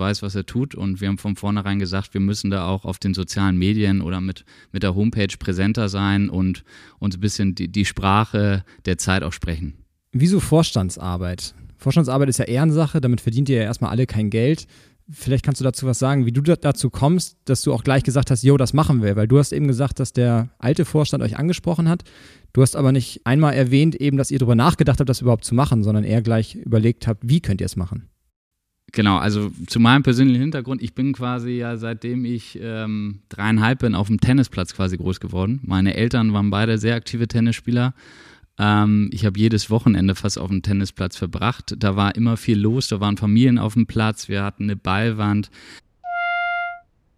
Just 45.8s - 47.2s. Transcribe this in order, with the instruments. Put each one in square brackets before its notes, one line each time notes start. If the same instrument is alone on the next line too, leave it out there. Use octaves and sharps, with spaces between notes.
[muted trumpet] F5